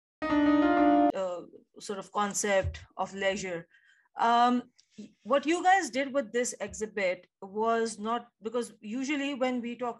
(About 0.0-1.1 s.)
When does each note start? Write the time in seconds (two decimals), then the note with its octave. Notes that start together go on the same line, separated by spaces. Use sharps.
0.22 D#4
0.30 D4
0.46 D#4
0.62 F4
0.77 D4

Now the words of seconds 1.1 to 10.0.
uh, sort of concept of leisure. Um, what you guys did with this exhibit was not because usually when we talk